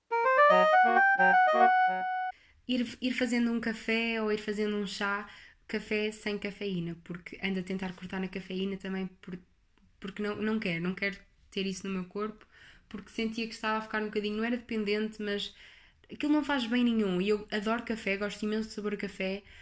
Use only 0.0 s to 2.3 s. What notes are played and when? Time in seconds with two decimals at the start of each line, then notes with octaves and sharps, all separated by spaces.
0.11 A#4
0.25 C5
0.37 D5
0.49 F#3 D#5
0.73 F#5
0.84 A#3 F#4
0.96 G5
1.19 F#3 G5
1.33 F#5
1.47 D#5
1.54 A#3 F#4
1.60 F#5
1.88 F#3